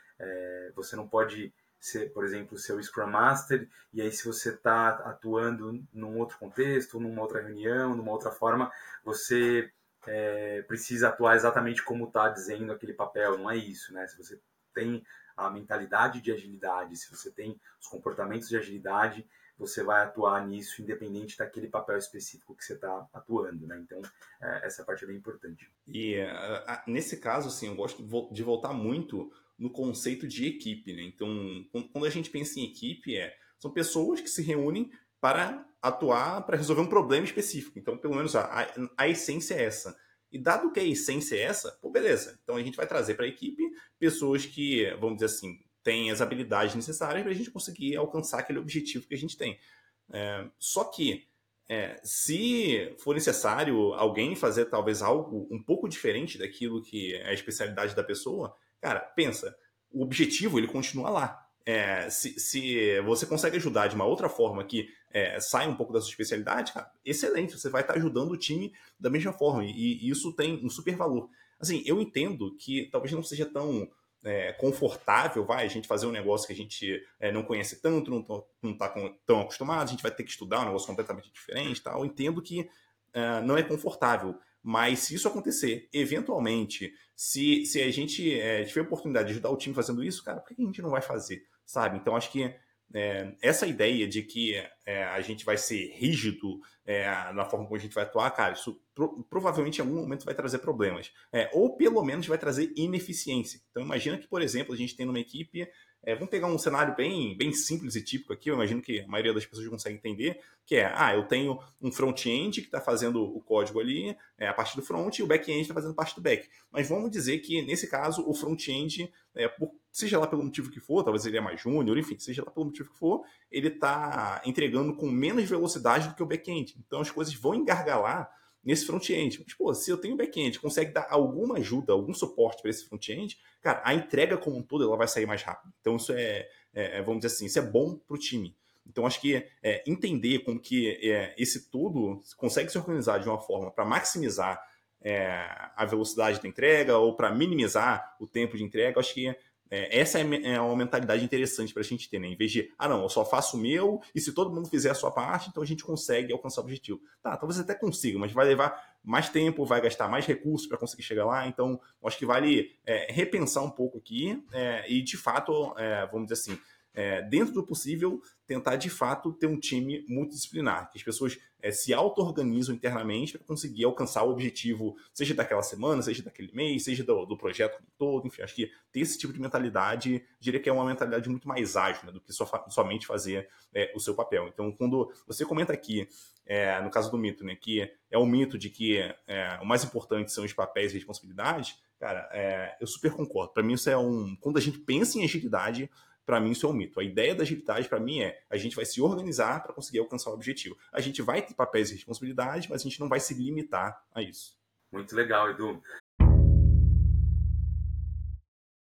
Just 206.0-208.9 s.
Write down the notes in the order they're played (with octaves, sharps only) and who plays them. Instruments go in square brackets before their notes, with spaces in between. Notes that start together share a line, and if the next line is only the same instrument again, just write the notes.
[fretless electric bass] A1 D#2